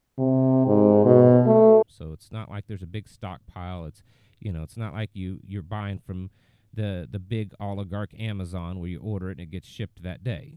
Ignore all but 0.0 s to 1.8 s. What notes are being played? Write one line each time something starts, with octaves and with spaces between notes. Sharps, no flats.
C3
G#2
B2
A3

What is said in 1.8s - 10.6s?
So it's not like there's a big stockpile. It's you know it's not like you you're buying from the the big oligarch Amazon where you order it and it gets shipped that day.